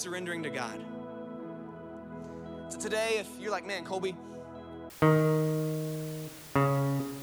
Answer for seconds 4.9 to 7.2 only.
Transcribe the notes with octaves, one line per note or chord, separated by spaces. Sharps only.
D#3
C#3